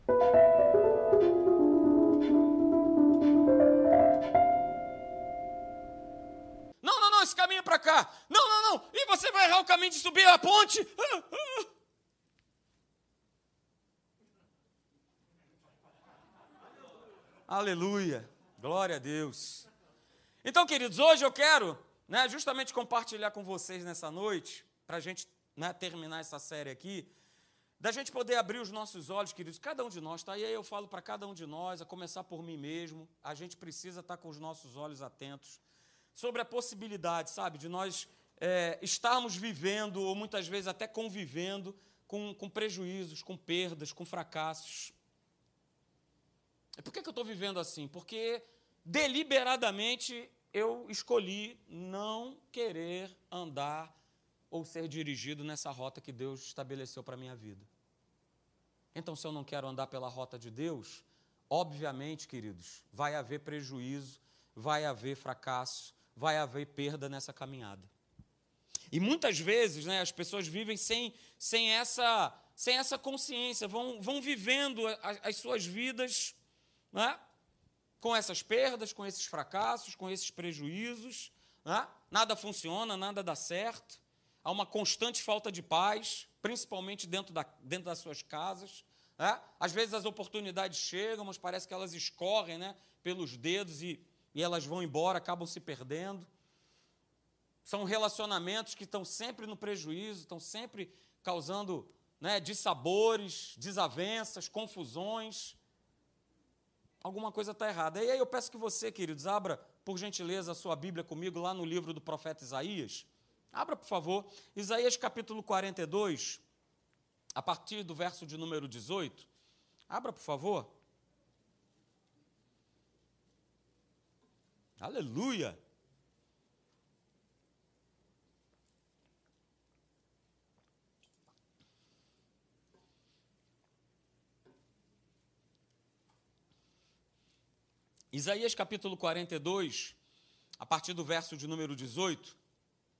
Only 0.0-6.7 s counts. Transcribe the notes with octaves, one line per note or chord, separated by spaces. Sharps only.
B4
F5
E5
D5
G#4
A4
G#4
F4
F4
D4
E4
D4
E4
D4
D4
E4
E4
E4
E4
D4
E4
D4
E4
C5
D5
E5
F5
E5
F5